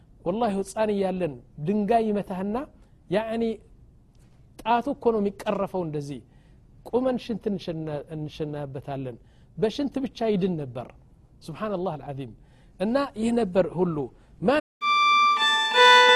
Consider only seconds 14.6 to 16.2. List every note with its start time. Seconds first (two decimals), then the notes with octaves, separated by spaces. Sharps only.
14.83 D6
15.39 A5
15.72 B4 A5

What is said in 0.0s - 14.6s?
ወላ ህፃን እያለን ድንጋይ ይመታህና ያኒ ጣቱ እኮ ነው የሚቀረፈው እንደዚህ ቁመን ሽንት እንሸናበታለን በሽንት ብቻ ይድን ነበር ስብናላህ አልዓዚም እና ይህ ነበር ሁሉ ማ